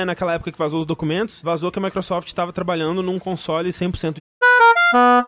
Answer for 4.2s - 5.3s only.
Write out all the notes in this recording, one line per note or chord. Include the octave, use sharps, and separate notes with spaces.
B4
A#4
F5
B3